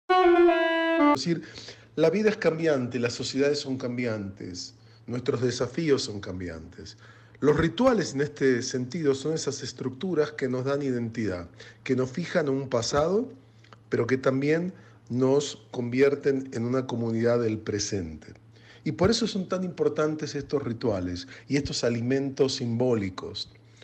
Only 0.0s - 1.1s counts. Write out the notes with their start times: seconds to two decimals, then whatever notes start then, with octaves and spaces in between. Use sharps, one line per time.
0.10 F#4
0.23 F4
0.35 F4
0.48 E4
0.99 D4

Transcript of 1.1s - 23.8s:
Es decir, la vida es cambiante, las sociedades son cambiantes, nuestros desafíos son cambiantes. Los rituales en este sentido son esas estructuras que nos dan identidad, que nos fijan un pasado, pero que también nos convierten en una comunidad del presente. Y por eso son tan importantes estos rituales y estos alimentos simbólicos.